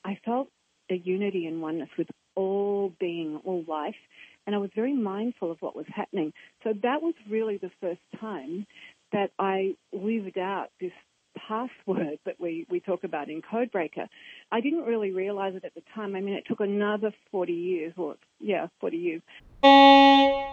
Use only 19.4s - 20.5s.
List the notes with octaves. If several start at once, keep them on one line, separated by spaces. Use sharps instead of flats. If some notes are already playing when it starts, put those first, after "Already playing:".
C#4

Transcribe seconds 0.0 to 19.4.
I felt a unity and oneness with all being, all life, and I was very mindful of what was happening. So that was really the first time that I lived out this password that we, we talk about in Codebreaker. I didn't really realize it at the time. I mean, it took another 40 years, or yeah, 40 years.